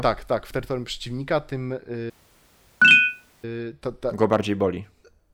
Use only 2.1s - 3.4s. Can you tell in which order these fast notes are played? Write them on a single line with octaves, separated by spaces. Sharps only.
F#6 E7 G7 D#7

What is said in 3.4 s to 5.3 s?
to, go bardziej boli